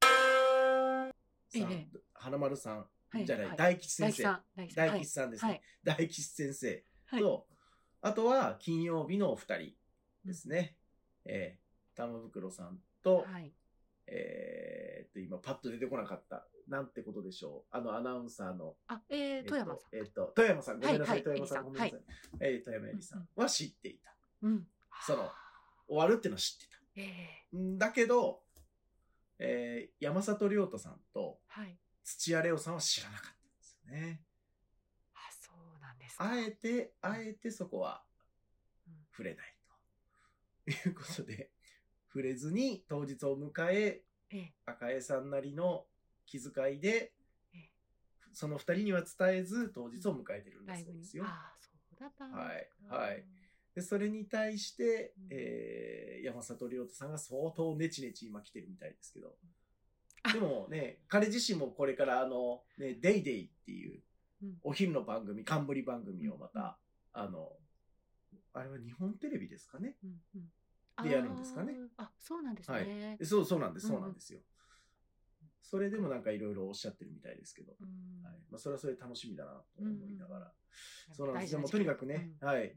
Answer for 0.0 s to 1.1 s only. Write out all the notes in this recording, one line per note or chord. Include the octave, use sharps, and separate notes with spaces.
C4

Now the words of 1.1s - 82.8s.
さん、え花丸さん、はいじゃない、はい大吉先生。大吉さん。ですね。はい。大吉先生はい。と、あとは金曜日のお二人ですね。えー、玉袋さんと、はい。えーっと、今パッと出てこなかった。なんてことでしょう。あの、アナウンサーの。あ、えー、富山さん。えーっと、富山さん。ごめんなさい、はい富山さん。はいごめんなさい。えー富山えりさうんんは知っていた。うん。その、終わるっていうのは知ってた。ええんだけど、えー山里亮太さんとはい。土屋レオさんは知らなかったんですよね。あ、そうなんですか。あえて、あえてそこはうん触れないと。いうことで、触れずに当日を迎え、ええ赤江さんなりの気遣いでええ、その二人には伝えず当日を迎えてるんだそうです。よ。ああ、そうだった。はいはいで、それに対してうん、えー、山里亮太さんが相当ネチネチ今来てるみたいですけどあ。でもね、彼自身もこれからあの、ね、デイデイっていううん、お昼の番組、冠番組をまた、あの、あれは日本テレビですかね。うんうんでやるんですかね。あそうなんですね。そう、そうなんです、うんそうなんですよ。それでもなんかいろいろおっしゃってるみたいですけど。うんはい。まあ、それはそれで楽しみだなと思いながら。そうなんです。でもとにかく時ね間、はい。